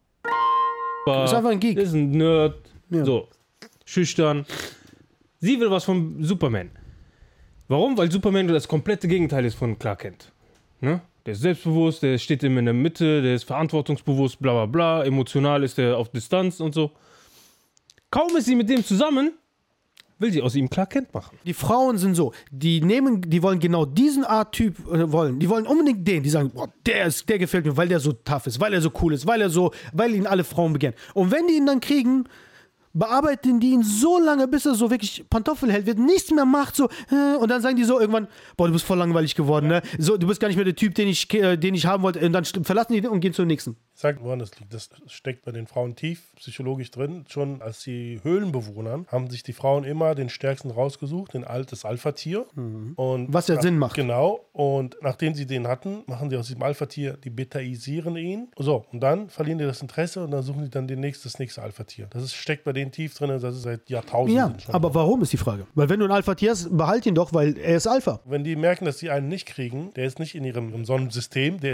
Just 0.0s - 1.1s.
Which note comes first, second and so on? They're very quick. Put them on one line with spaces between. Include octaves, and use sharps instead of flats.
A#4 A#5 C6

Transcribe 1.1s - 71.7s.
ausgreifbar. Ist einfach ein Geek. Ist ein Nerd. Ja. So. Schüchtern. Sie will was von Superman. Warum? Weil Superman das komplette Gegenteil ist von Clark Kent. Ne? Der ist selbstbewusst, der steht immer in der Mitte, der ist verantwortungsbewusst, bla bla bla. Emotional ist er auf Distanz und so. Kaum ist sie mit dem zusammen, will sie aus ihm Clark Kent machen. Die Frauen sind so, die nehmen, die wollen genau diesen Art Typ äh, wollen. Die wollen unbedingt den, die sagen, boah, der ist, der gefällt mir, weil der so tough ist, weil er so cool ist, weil er so, weil ihn alle Frauen begehren. Und wenn die ihn dann kriegen, bearbeiten die ihn so lange, bis er so wirklich Pantoffel hält, wird nichts mehr macht, so, äh, und dann sagen die so irgendwann, boah, du bist voll langweilig geworden, ne? So, du bist gar nicht mehr der Typ, den ich, äh, den ich haben wollte, und dann verlassen die den und gehen zum nächsten. Ich sag, woran das liegt. Das steckt bei den Frauen tief psychologisch drin. Schon als die Höhlenbewohner haben sich die Frauen immer den stärksten rausgesucht, den Alt, das Alpha-Tier. Und Was ja nach- Sinn macht. Genau. Und nachdem sie den hatten, machen die aus diesem Alpha-Tier, die betaisieren ihn. So, und dann verlieren die das Interesse und dann suchen die dann den nächsten, das nächste Alpha-Tier. Das ist, steckt bei denen tief drin, das ist seit Jahrtausenden Ja, schon. aber warum ist die Frage? Weil wenn du ein Alpha-Tier hast, behalt ihn doch, weil er ist Alpha. Wenn die merken, dass sie einen nicht kriegen, der ist nicht in ihrem Sonnensystem, der